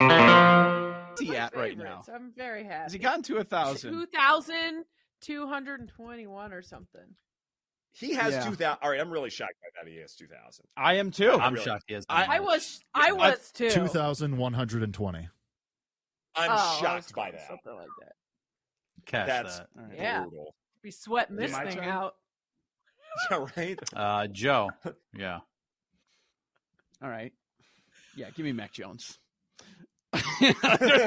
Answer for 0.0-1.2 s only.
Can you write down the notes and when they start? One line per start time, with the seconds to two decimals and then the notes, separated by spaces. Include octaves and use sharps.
0.01 C3
0.10 E3
0.19 A#2
0.28 F3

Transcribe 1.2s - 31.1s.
of he my at right favorites. now? I'm very happy. has he gotten to a thousand? two thousand two hundred and twenty-one or something? He has Yeah. 2,000. All right, I'm really shocked by that. He has 2,000. I am too. I'm really- shocked he has. I- that I much. was, I was too. 2,120. I'm Oh, shocked by that. Something like that. Cash That's that. All right. Yeah. brutal. Be sweating this thing turn? out. Yeah, right? Uh, Joe. Yeah. All right. Yeah, give me Mac Jones. Under